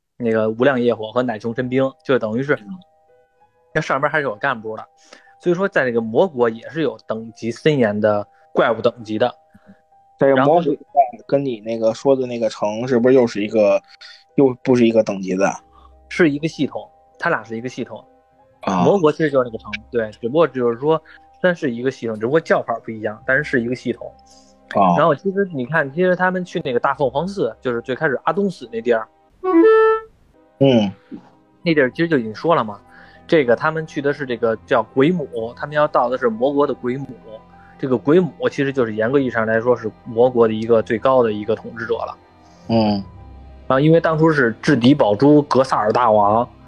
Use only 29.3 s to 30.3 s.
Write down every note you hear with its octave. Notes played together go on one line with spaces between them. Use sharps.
F#4
E4
A4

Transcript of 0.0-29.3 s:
那个无量业火和奶穷神兵，就等于是。那上边还是有干部的，所以说在这个魔国也是有等级森严的怪物等级的。这个魔鬼跟你那个说的那个城是不是又是一个，又不是一个等级的？是一个系统，它俩是一个系统。啊，魔国其实就是那个城，对，只不过就是说算是一个系统，只不过叫法不一样，但是是一个系统。啊，然后其实你看，其实他们去那个大凤凰寺，就是最开始阿东死那地儿，